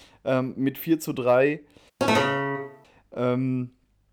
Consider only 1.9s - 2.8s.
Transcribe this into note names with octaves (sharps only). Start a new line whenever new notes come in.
C#4
A3
C#3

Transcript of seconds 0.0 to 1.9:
ähm, mit 4 zu 3.